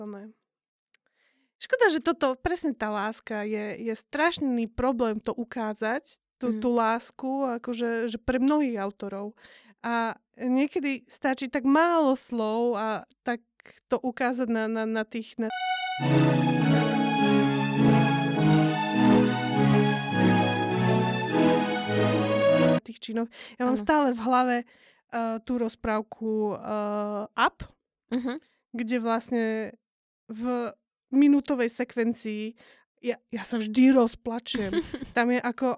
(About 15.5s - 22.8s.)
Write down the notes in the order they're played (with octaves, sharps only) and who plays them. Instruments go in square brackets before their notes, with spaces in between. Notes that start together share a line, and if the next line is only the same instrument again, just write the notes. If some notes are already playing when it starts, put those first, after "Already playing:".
Already playing: [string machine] F#5
C#3 E3 B3 D#4 A5
G#5
D#3 A3 C#4 F#5
G#5
C#3 G#3 C#4
A5
C#3 E3 A3 C#4 G#5
D#3 G#3 D#4 F#5
A5
B2 G#3 B3 D#4
F#5
C#3 G#3 C#4 G#5
A2 F#3 B3 D#4 G#5
B2 F#3 A3 A5
A5
E3 G#3 B3 D#4 G#5
F#5
A2 G#3 B3 D#4 D#5
C#5
E3 B3 D#4